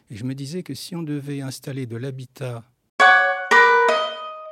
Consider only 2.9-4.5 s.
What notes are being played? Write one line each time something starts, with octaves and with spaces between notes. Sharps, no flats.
C#5 F#5 D6
A#4 B4 D6
D#5